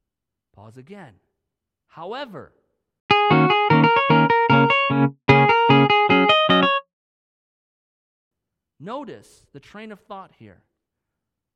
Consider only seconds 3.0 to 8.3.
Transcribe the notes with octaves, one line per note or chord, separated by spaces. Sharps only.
G#4
D#3 A#3 C#4 F#4
G#4
D#3 A#3 C#4 A#4
A#4
C#5
D#3 A#3 C#4 A#4
A#4
C#3 A#3 C#4 A#4
C#5
C#3 A#3 C#4
C#3 A#3 C#4 G#4
A#4
C#3 A#3 C#4 G#4
G#4
F#3 C#4 G#4
D#5
F#3 C#4 D#5
C#5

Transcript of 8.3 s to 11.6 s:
notice the train of thought here.